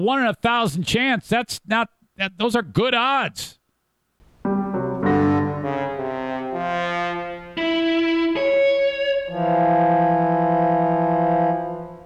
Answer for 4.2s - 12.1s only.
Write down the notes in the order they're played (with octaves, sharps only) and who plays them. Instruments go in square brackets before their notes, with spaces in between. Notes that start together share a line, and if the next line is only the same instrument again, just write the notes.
[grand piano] G3
C3 F#3
[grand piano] G2 A#6 [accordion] D3
[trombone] C#3
C3
F3
[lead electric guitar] E4
C#5
[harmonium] E3 F3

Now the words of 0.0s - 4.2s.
one in a thousand chance. That's not that. Those are good odds.